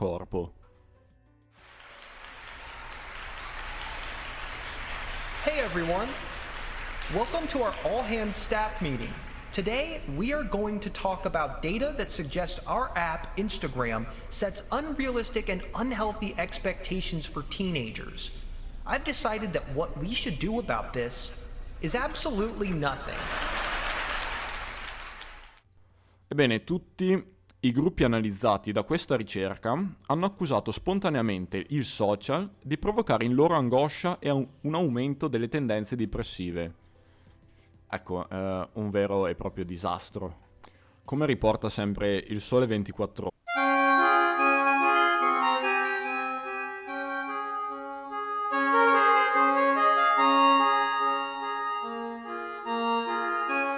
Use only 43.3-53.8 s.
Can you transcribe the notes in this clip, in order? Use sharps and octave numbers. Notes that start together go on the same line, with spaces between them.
F5
C#4 G5
F4 G#4
C#4 G#5
G#5
F4 G#4
C6
C4 C#6
A#5
G4 G#5
G5
C4 G#5
G4
C#4 G5
G5
G#4
C#4
G#4
C#4 C#5
A#4
C#5
G#4 C5
C5
C#4 C5
C#5
G#4 D#5
F5
C#4 A#5
G#4
C#4
G#4
A#3
F4 G#4
A#3 A#5
F4 G#4
C#4 G#5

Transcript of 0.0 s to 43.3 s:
corpo. Hey everyone! Welcome to our all hands staff meeting. Today, we are going to talk about data that suggests our app, Instagram, sets unrealistic and unhealthy expectations for teenagers. I've decided that what we should do about this is absolutely nothing. Ebbene, tutti i gruppi analizzati da questa ricerca hanno accusato spontaneamente il social di provocare in loro angoscia e un aumento delle tendenze depressive. Ecco, eh, un vero e proprio disastro. Come riporta sempre il Sole 24